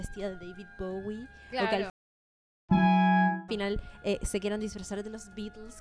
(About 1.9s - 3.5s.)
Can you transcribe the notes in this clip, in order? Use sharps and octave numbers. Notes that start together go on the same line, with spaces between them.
F#3 E4 G#5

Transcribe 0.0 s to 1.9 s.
vestida de David Bowie. O que al Claro.